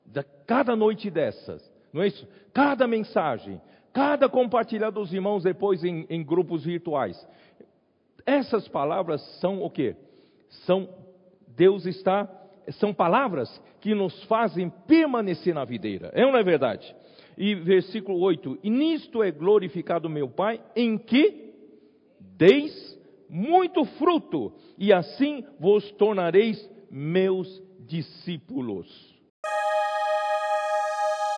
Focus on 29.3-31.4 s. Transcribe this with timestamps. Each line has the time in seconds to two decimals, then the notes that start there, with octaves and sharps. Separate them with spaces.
29.44 D#5 G#5